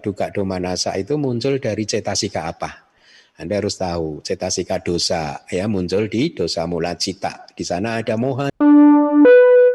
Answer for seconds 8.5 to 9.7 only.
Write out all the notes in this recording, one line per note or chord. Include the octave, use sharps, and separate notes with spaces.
D4
B4